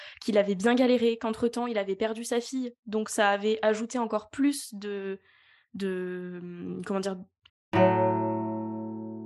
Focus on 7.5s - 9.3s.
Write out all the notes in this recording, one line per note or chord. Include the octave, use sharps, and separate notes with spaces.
A2 F#3 A3